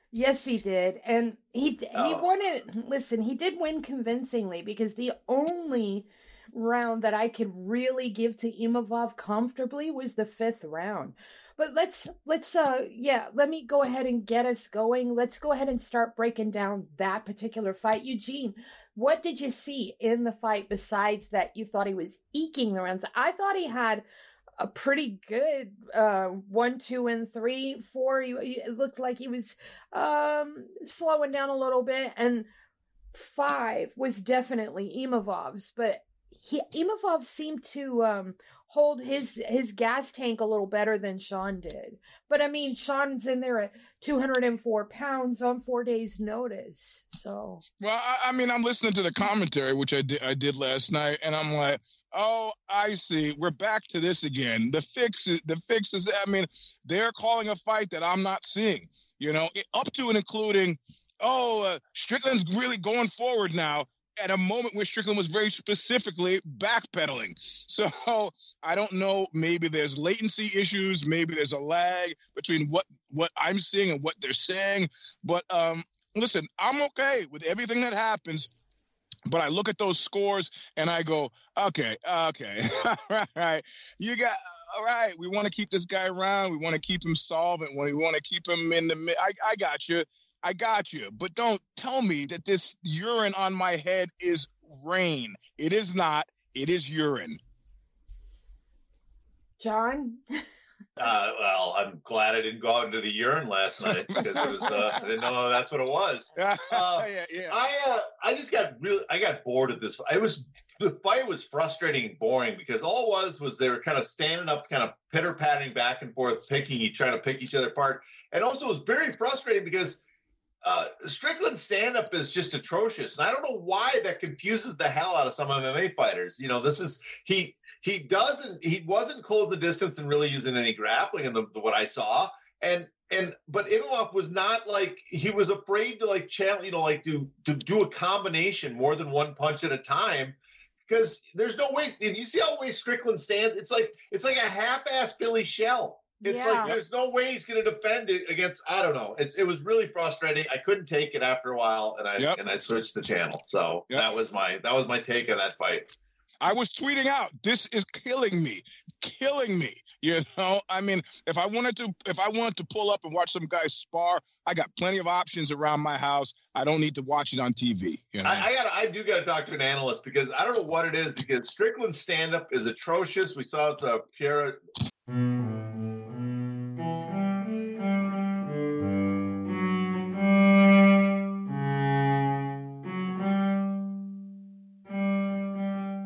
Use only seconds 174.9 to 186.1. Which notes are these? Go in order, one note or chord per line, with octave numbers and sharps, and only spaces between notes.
B2
A2
A2
B2
E3
G3
A3
G3
G3
D3
G2
F#3
G3
C#3
F#3
G3
G3
G3